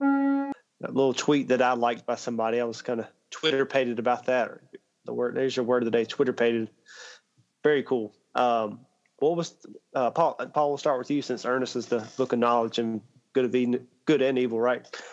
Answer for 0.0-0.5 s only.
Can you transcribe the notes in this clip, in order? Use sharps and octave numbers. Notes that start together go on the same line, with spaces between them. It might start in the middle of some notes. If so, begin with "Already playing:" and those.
C#4